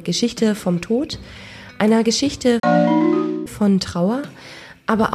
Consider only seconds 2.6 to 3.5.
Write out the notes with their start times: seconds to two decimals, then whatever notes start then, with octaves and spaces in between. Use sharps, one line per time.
2.63 F3 A#3 D4 D5
2.75 D5
2.87 D#4
3.01 F4
3.13 F#4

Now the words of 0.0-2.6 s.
Geschichte vom Tod, einer Geschichte